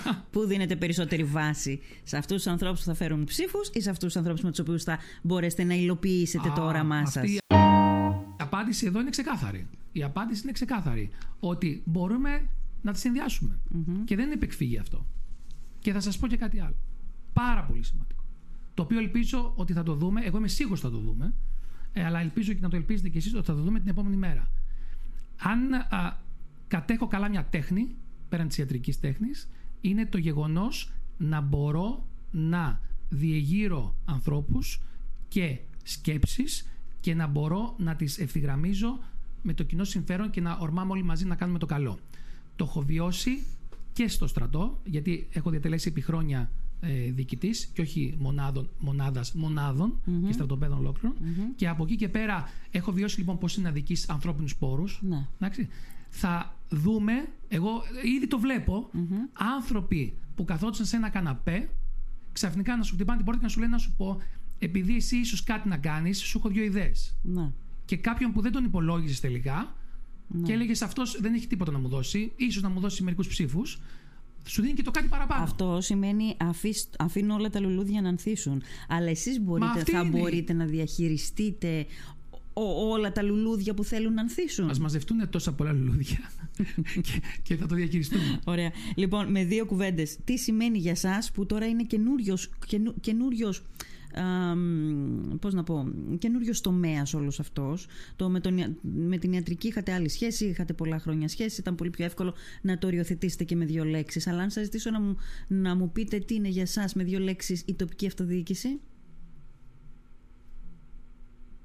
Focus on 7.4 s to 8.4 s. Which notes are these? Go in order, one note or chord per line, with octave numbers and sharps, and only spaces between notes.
G2 D#4 F4 A#5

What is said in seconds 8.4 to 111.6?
απάντηση εδώ είναι ξεκάθαρη. Η απάντηση είναι ξεκάθαρη. Ότι μπορούμε να τις συνδυασουμε και δεν είναι επεκφύγει αυτό και θα σας πω και κάτι άλλο. Πάρα πολύ σημαντικό. Το οποίο ελπίζω ότι θα το δούμε. Εγώ είμαι σίγουρος ότι θα το δούμε. Ε, αλλά ελπίζω και να το ελπίζετε κι εσείς ότι θα το δούμε την επόμενη μέρα. Αν α, κατέχω καλά μια τέχνη, πέραν της ιατρικής τέχνης, είναι το γεγονός να μπορώ να διεγείρω ανθρώπους και σκέψεις και να μπορώ να τις ευθυγραμμίζω με το κοινό συμφέρον και να ορμάμε όλοι μαζί να κάνουμε το καλό. Το έχω βιώσει και στο στρατό, γιατί έχω διατελέσει επί χρόνια ε, διοικητής και όχι μονάδων, μονάδας, και στρατοπέδων Και από εκεί και πέρα έχω βιώσει λοιπόν πώς είναι να διοικείς ανθρώπινους πόρους. Ναι. Θα δούμε, εγώ ήδη το βλέπω, άνθρωποι που καθόντουσαν σε ένα καναπέ, ξαφνικά να σου χτυπάνε την πόρτα και να σου λένε να σου πω, επειδή εσύ ίσως κάτι να κάνεις, σου έχω δύο ιδέες. Ναι. Και κάποιον που δεν τον υπολόγιζες τελικά, ναι. Και έλεγες αυτός δεν έχει τίποτα να μου δώσει, ίσως να μου δώσει μερικούς ψήφους. Σου δίνει και το κάτι παραπάνω. Αυτό σημαίνει αφήνω όλα τα λουλούδια να ανθίσουν. Αλλά εσείς θα μπορείτε να διαχειριστείτε όλα τα λουλούδια που θέλουν να ανθίσουν. Α μαζευτούν τόσα πολλά λουλούδια και, και, θα το διαχειριστούμε. Ωραία. Λοιπόν, με δύο κουβέντες. Τι σημαίνει για εσά που τώρα είναι καινούριο πώς να πω, καινούριο τομέας όλος αυτός. Με, με την ιατρική είχατε άλλη σχέση, είχατε πολλά χρόνια σχέση, ήταν πολύ πιο εύκολο να το οριοθετήσετε και με δύο λέξεις. Αλλά αν σας ζητήσω να μου, να μου πείτε τι είναι για εσά με δύο λέξεις η τοπική αυτοδιοίκηση.